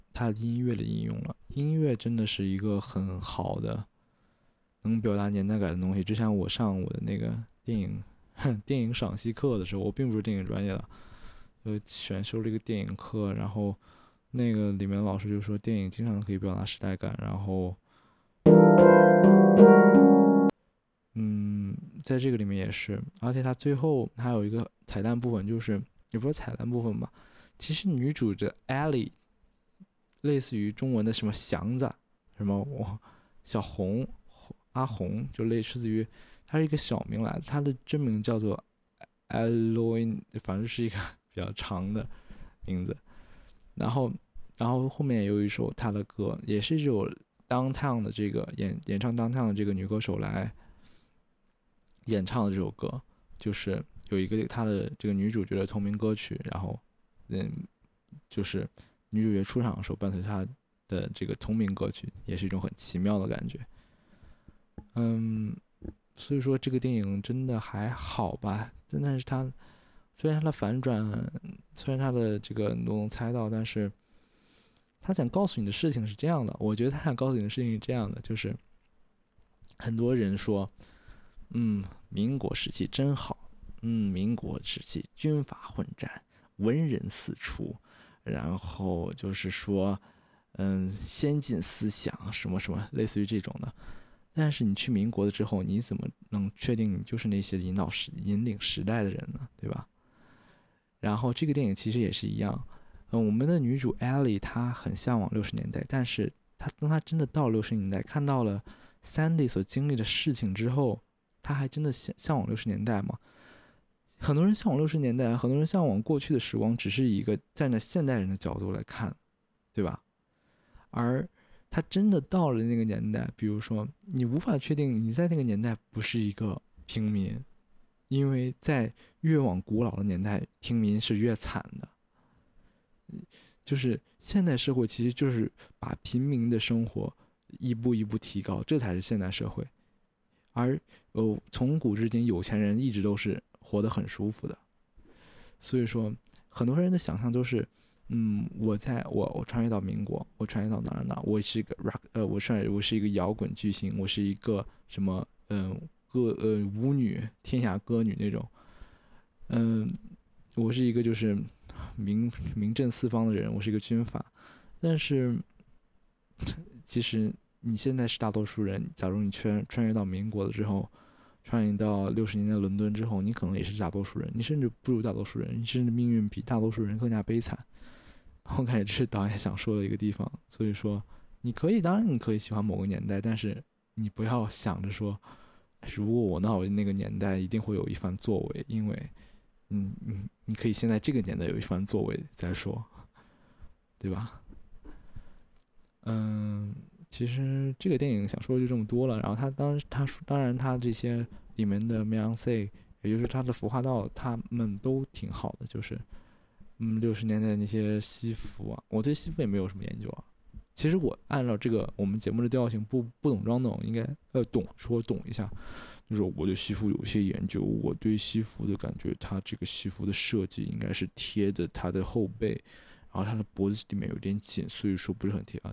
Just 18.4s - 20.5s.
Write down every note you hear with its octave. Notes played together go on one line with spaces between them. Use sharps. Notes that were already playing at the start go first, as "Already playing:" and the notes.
E3 G3 D4 F4 A4 A#4
F4 B4 C5
G3 F#4
G3 G#3 F#4 A#4
C#4